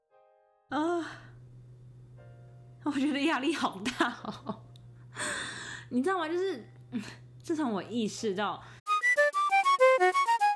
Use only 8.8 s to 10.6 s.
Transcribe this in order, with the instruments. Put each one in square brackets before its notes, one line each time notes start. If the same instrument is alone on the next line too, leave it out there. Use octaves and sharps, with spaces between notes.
[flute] D#6
B6
D5
D6
G5
C#6
C5
F#4
C#6
A#5
G#5